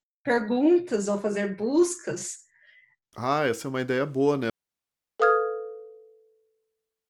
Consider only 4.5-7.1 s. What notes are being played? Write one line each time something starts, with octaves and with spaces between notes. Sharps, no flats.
A4 B4 F5 D#6 F6 G#6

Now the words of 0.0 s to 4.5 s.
perguntas ou fazer buscas. Ah, essa é uma ideia boa, né?